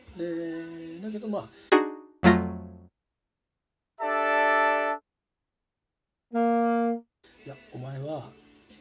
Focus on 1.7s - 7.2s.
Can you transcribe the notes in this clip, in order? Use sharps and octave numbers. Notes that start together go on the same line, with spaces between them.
D4 D#4 F#4 G#4
F2 F#3 A3 F4 A#6
D4 G4 A4 D5 E5 A5
A#3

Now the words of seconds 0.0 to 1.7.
でだけどまあ